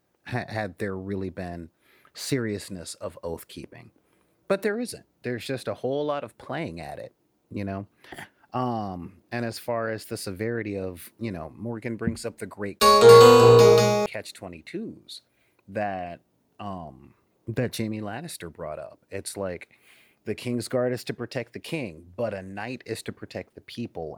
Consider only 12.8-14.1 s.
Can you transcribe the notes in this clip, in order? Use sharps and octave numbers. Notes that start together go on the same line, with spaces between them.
G#3 C#5
A#2
C#5
B3
A#1
G#3
G#3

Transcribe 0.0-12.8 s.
ha- had there really been seriousness of oath keeping. But there isn't. There's just a whole lot of playing at it, you know. Um, and as far as the severity of, you know, Morgan brings up the great